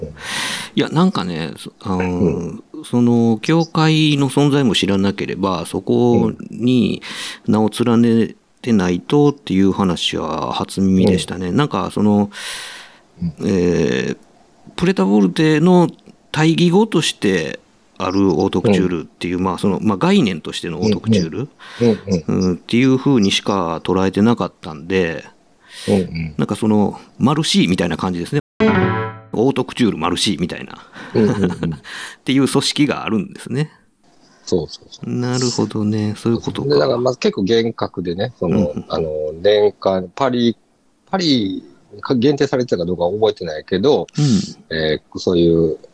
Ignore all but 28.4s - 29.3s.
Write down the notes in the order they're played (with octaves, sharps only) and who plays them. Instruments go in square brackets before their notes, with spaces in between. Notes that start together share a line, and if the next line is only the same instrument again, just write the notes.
[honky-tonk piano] A3
G2
F#3
A2